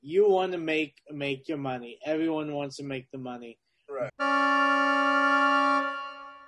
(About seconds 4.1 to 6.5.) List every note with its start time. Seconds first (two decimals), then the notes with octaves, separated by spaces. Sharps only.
4.20 C#4 D5 F6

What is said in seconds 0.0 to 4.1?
You want to make, make your money. Everyone wants to make the money. right.